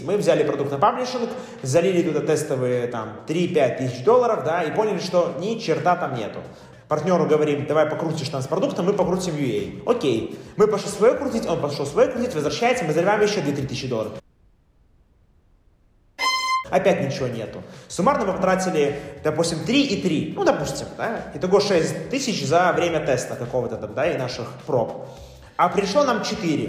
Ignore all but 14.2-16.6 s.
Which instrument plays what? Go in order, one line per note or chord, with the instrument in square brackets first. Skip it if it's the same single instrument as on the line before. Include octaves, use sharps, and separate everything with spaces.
[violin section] C6